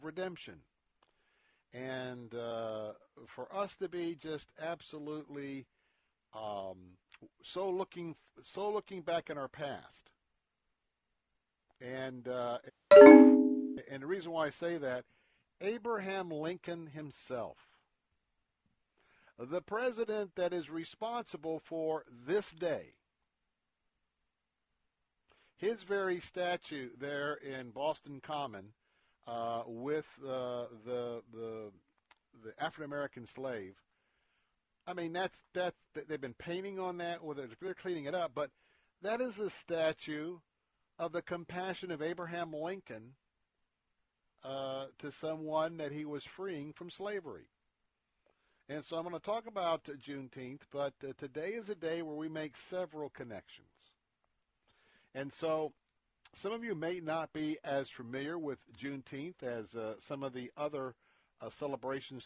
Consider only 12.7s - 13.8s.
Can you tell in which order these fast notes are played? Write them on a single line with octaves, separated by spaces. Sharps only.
D5 G#4 C#4 D#4 C4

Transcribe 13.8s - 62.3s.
and the reason why I say that, Abraham Lincoln himself the president that is responsible for this day. His very statue there in Boston Common uh, with uh, the, the African American slave. I mean, that's that's they've been painting on that, or they're, they're cleaning it up, but that is a statue of the compassion of Abraham Lincoln uh, to someone that he was freeing from slavery. And so I'm going to talk about Juneteenth, but uh, today is a day where we make several connections. And so some of you may not be as familiar with Juneteenth as uh, some of the other uh, celebrations